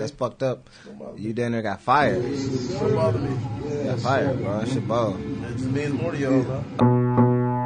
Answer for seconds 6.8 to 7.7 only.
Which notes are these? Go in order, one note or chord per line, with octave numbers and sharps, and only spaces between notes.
B2
B2